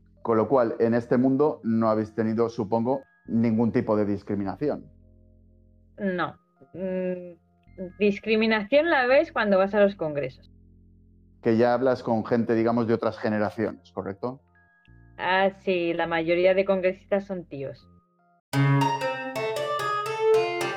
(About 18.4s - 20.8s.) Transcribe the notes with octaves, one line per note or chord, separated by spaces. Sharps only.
C#3
A#5
C4
A3
D5
G#4
A4
F4
G3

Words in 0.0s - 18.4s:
Con lo cual, en este mundo no habéis tenido, supongo, ningún tipo de discriminación. No. Mm, discriminación la ves cuando vas a los congresos. Que ya hablas con gente, digamos, de otras generaciones, ¿correcto? Ah, sí, la mayoría de congresistas son tíos.